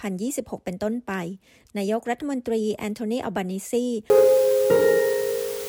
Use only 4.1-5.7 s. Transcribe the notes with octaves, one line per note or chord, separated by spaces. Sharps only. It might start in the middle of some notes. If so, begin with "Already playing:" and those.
Already playing: G#4 C5
A#4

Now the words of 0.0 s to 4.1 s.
2026 เป็นต้นไป นายกรัฐมนตรีแอนโทนีอัลบานิซี